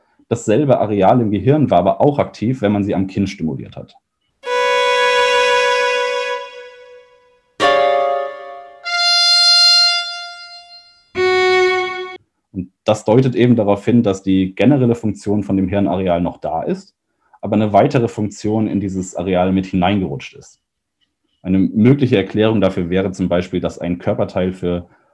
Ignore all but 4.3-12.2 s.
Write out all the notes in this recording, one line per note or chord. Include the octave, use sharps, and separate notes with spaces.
B4 C#5
G4 G#4 C#5 D5 F5
F5
F#4